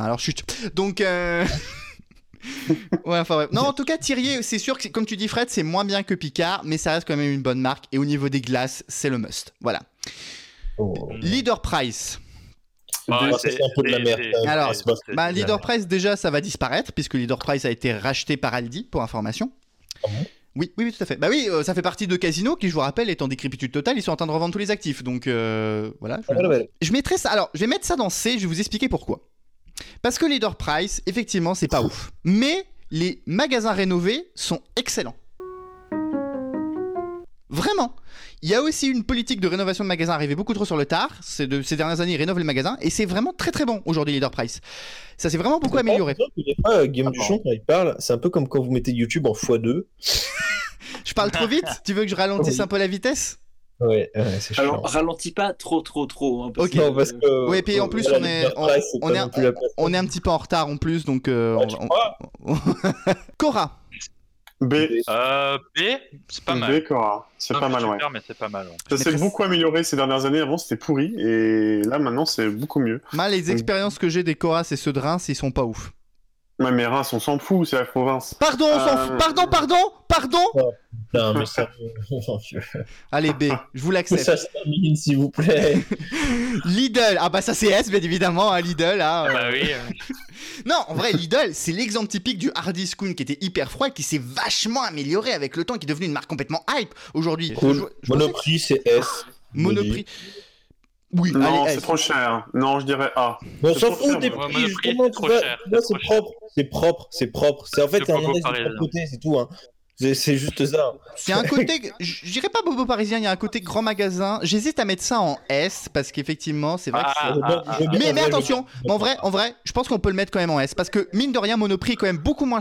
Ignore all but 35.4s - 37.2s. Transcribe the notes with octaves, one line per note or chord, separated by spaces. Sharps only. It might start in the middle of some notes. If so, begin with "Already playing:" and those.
Already playing: F#4
D#4
C#4
C4
D#4
F#4
F4